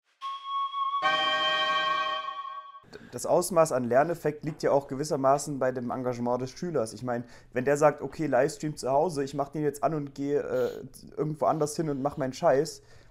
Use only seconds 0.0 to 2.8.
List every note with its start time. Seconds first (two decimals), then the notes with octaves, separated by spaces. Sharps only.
0.22 C#6
1.03 D#5 G5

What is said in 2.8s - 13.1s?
das Ausmaß an Lerneffekt liegt ja auch gewissermaßen bei dem Engagement des Schülers. Ich meine, wenn der sagt, okay, Livestream zu Hause, ich mache den jetzt an und gehe äh, irgendwo anders hin und mache meinen Scheiß,